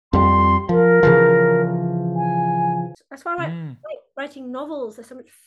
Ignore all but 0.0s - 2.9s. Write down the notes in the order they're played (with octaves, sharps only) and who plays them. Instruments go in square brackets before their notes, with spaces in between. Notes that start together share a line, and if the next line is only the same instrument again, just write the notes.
[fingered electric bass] F2 G3 [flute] C6
[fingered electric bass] F3 [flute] A#4
[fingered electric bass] C#3 E3 F3
[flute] G#5